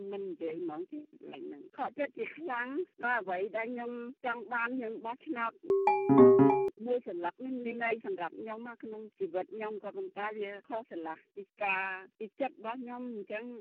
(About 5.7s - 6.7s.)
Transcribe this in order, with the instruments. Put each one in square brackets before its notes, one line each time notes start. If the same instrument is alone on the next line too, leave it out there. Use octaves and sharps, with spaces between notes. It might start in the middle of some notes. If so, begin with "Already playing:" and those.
Already playing: [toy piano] G4
G#5
[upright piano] C#3
[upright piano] B2 [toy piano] G4
[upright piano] C#3
[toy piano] G#5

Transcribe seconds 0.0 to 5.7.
មិននិយាយហ្មងទេឡើងហ្នឹងខកចិត្តជាខ្លាំងដល់អ្វីដែលខ្ញុំចង់បានខ្ញុំបោះឆ្នោត